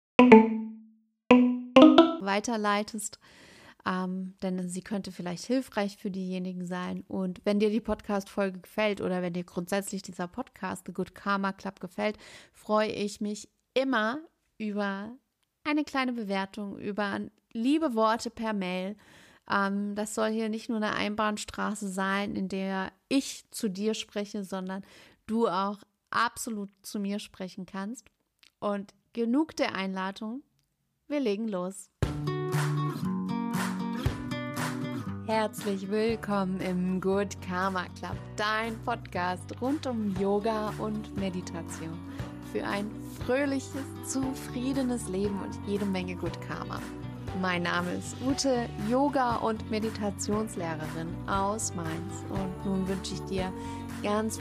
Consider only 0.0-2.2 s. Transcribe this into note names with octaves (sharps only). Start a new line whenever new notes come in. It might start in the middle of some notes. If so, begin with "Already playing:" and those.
B3
A3
B3
C4
D#4
E4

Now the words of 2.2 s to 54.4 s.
weiterleitest. Ähm, denn sie könnte vielleicht hilfreich für diejenigen sein. Und wenn dir die Podcast-Folge gefällt oder wenn dir grundsätzlich dieser Podcast, The Good Karma Club, gefällt, freue ich mich immer über eine kleine Bewertung, über liebe Worte per Mail ähm, das soll hier nicht nur eine Einbahnstraße sein, in der ich zu dir spreche, sondern du auch absolut zu mir sprechen kannst. Und genug der Einladung. Wir legen los. Herzlich willkommen im Good Karma Club, dein Podcast rund um Yoga und Meditation für ein fröhliches, zufriedenes Leben und jede Menge Good Karma. Mein Name ist Ute, Yoga- und Meditationslehrerin aus Mainz. Und nun wünsche ich dir ganz